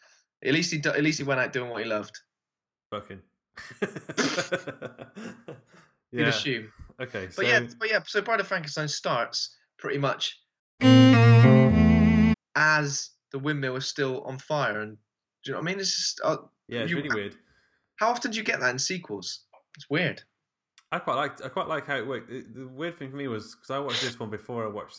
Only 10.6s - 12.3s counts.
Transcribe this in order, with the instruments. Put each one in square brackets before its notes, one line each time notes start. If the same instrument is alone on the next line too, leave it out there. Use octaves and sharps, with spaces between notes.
[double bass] A#2 [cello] C4
[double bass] A#2 [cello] A#3
[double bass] C3 [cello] A3
[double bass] E2 [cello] A3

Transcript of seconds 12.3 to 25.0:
as the windmill is still on fire, and do you know what I mean? It's just uh, yeah, it's you- really weird. how often do you get that in sequels? It's weird. I quite liked. I quite like how it worked. The, the weird thing for me was because I watched this one before I watched